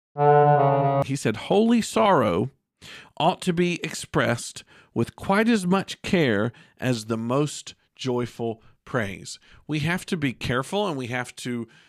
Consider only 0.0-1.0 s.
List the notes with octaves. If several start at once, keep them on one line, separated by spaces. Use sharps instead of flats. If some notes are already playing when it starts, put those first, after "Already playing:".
D3
D3
C#3
C#3
C#3